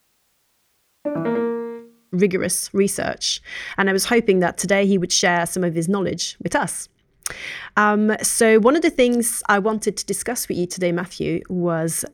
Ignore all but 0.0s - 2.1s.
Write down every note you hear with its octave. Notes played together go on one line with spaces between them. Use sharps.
D4
E3
A#3
A#3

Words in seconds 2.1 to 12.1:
rigorous research. And I was hoping that today he would share some of his knowledge with us. Um, so, one of the things I wanted to discuss with you today, Matthew, was